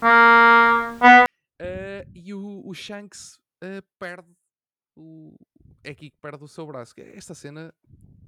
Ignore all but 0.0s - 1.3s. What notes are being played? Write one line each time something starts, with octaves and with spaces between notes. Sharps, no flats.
A#3
B3